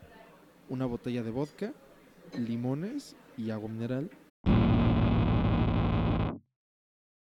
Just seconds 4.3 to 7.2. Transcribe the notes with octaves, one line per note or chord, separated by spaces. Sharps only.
D#1 A1 G2 A#2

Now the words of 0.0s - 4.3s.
una botella de vodka, limones y agua mineral.